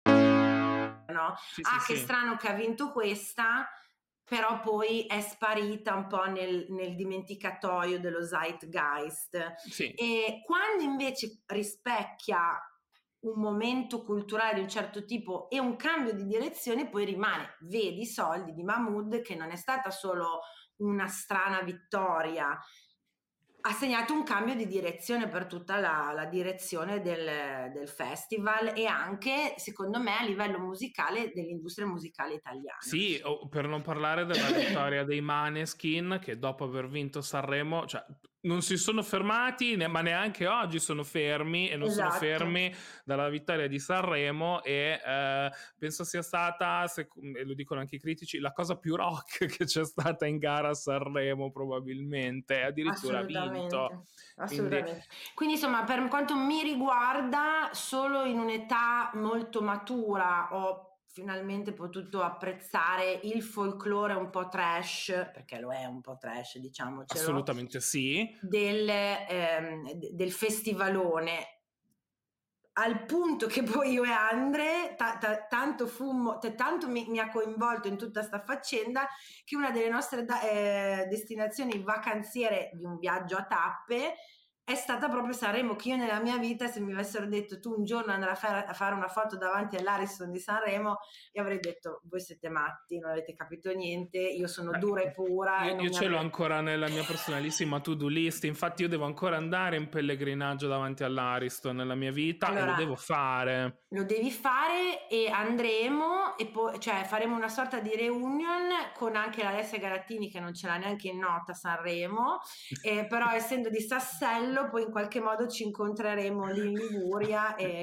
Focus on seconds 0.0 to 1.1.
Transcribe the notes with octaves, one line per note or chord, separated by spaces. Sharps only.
A2 C#4